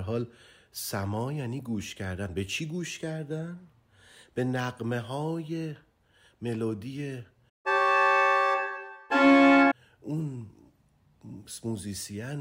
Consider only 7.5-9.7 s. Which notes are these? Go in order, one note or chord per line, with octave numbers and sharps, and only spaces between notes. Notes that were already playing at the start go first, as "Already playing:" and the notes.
G4 C#5 A5
C#4 F4 G#5 A5 C#6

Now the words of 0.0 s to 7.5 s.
حال سما یعنی گوش کردن. به چی گوش کردن؟ به نقمه های ملودی